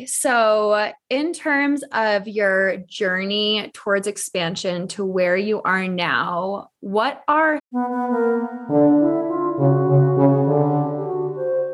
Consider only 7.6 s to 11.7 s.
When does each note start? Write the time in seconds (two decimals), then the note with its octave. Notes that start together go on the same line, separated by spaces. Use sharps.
7.72 B3
7.92 B3
8.11 A#3
8.69 D3 D4
9.00 E4
9.29 F4
9.58 C#3 F#4
9.88 C#3
10.17 C#3
10.47 D3 G4
10.97 G4
11.07 F#4
11.36 C5